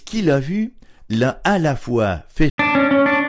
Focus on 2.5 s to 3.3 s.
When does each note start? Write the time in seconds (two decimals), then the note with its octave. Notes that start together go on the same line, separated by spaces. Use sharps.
2.59 D4
2.75 C#4
2.91 C#4
3.06 D4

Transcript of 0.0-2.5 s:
qu'il a vu l'a à la fois fait